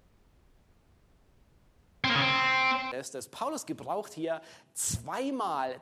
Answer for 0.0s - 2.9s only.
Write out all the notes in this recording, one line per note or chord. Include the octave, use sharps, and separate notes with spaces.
C4
A#3
C#3
C4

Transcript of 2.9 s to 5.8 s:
ist, ist, Paulus gebraucht hier zweimal,